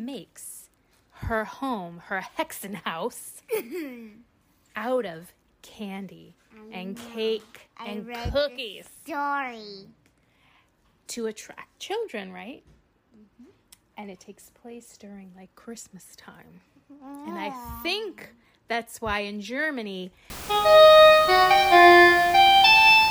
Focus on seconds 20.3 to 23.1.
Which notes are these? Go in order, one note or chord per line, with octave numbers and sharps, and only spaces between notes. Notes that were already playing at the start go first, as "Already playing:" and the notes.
G#4
D#5
F#4
G5
F4
G5
A5